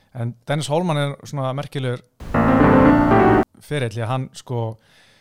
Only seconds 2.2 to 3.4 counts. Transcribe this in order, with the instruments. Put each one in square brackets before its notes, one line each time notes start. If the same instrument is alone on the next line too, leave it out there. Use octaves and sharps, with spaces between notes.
[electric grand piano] A1 A#3
C4
G2 D3 D4
C4
A#1 D4
A2 G4
F#4
D#4